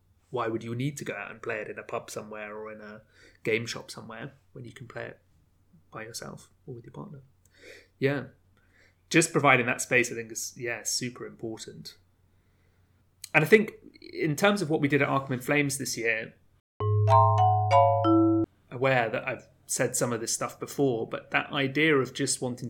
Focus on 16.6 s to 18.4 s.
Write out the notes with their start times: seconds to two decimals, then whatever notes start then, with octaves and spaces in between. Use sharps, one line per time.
16.80 G#2
17.07 E5 G5 A#5 C6
17.38 F#5
17.71 C#5 F5 A5 B5
18.04 E4